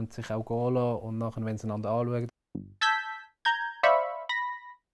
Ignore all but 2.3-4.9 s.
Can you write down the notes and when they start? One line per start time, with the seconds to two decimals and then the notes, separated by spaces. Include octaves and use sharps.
2.55 G1
2.81 A5 E6 G6 G#6 B6
3.45 A#5 G6 G#6
3.83 C5 D5 E5 F5 B5 C#6
4.29 B5 A#6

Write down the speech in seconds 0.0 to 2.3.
und sich auch gehen lassen. Und nachher, wenn sie einander anschauen